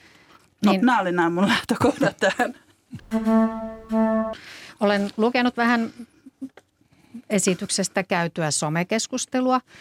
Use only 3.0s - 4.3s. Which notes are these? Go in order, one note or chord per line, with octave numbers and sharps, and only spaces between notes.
A3
A3
A3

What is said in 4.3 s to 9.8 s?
Olen lukenut vähän esityksestä käytyä somekeskustelua